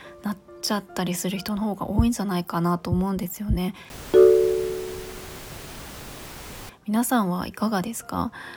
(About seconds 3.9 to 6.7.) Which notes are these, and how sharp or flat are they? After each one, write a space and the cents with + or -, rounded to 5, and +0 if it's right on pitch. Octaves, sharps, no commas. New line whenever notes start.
F#4 +0 A4 +0 D5 -30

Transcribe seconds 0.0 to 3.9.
なっちゃったりする人の方が多いんじゃないかなと思うんですよね。